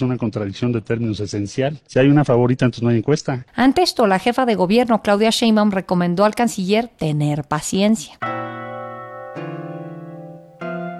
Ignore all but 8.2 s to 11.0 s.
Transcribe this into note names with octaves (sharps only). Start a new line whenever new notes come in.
A#2 E4 F#4 C5 D5 E5 G5
D3 E3 F4
F3 B3 E5 F5